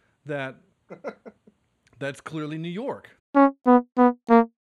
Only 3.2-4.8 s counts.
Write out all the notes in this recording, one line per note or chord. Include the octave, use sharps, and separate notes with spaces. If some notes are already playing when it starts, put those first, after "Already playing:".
C#4
B3
B3
A#3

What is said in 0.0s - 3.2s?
that that's clearly New York.